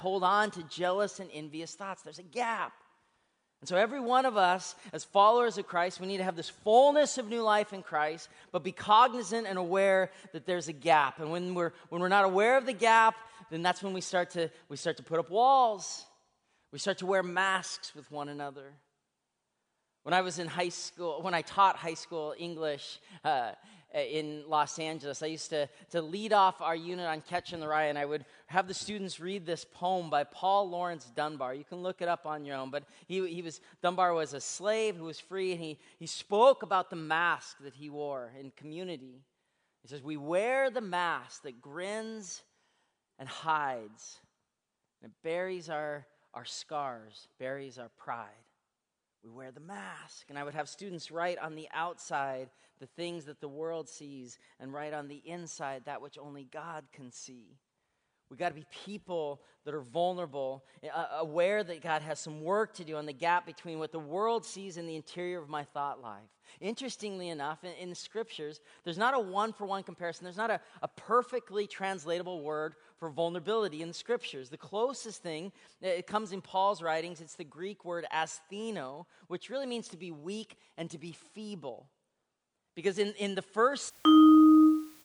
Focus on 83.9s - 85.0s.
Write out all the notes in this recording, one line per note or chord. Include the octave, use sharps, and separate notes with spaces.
D#4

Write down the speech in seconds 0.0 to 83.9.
hold on to jealous and envious thoughts. There's a gap. And so, every one of us, as followers of Christ, we need to have this fullness of new life in Christ, but be cognizant and aware that there's a gap. And when we're, when we're not aware of the gap, then that's when we start, to, we start to put up walls. We start to wear masks with one another. When I was in high school, when I taught high school English, uh, Uh, in Los Angeles. I used to, to lead off our unit on Catcher in the Rye, and I would have the students read this poem by Paul Laurence Dunbar. You can look it up on your own, but he, he was, Dunbar was a slave who was free, and he, he spoke about the mask that he wore in community. He says, We wear the mask that grins and hides, and it buries our, our scars, buries our pride we wear the mask. And I would have students write on the outside the things that the world sees, and write on the inside that which only God can see. We got to be people that are vulnerable, aware that God has some work to do on the gap between what the world sees in the interior of my thought life. Interestingly enough, in, in the scriptures, there's not a one for one comparison. There's not a, a, perfectly translatable word for vulnerability in the scriptures. The closest thing, uh, it comes in Paul's writings, it's the Greek word astheno, which really means to be weak and to be feeble. Because in, in the first